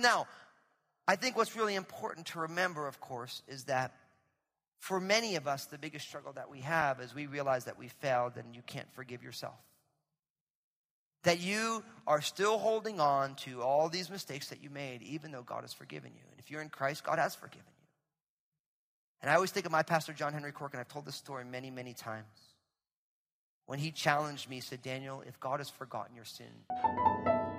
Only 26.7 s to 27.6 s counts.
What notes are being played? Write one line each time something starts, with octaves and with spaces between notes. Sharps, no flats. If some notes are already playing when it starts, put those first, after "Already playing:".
Already playing: F#5
A5
B5
A5
E5